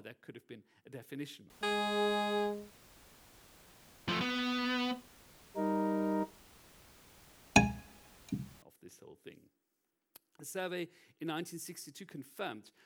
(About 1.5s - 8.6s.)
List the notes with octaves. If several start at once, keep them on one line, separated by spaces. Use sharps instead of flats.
G#3 G#4
F3 A3
B3
G3 D#4 A#4
G#5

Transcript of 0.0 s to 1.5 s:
That could have been a definition